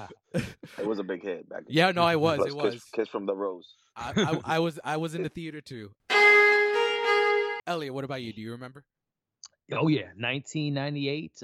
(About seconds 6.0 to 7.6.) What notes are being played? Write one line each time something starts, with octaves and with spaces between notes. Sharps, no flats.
G#4
A#4
G#4